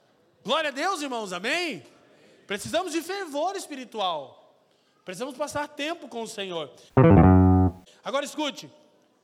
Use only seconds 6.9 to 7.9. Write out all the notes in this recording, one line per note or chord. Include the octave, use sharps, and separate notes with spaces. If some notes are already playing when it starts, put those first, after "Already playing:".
C3
E3
G2
E2
F#2